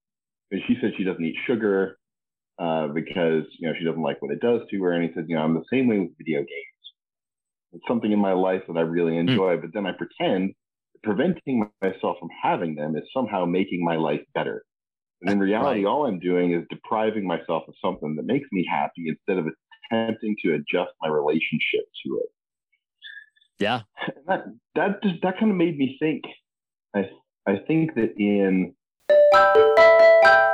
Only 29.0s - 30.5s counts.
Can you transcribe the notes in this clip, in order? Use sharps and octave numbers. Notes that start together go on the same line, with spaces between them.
D5
G5 B5 E6 G6
A4
E5 B5 E6
E5
G5 B5 E6 G6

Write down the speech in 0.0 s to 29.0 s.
and she said she doesn't eat sugar uh, because you know she doesn't like what it does to her, and he said, you know, I'm the same way with video games. It's something in my life that I really enjoy, but then I pretend preventing myself from having them is somehow making my life better. And in reality, all I'm doing is depriving myself of something that makes me happy instead of attempting to adjust my relationship to it. Yeah. And that that just that kind of made me think. I I think that in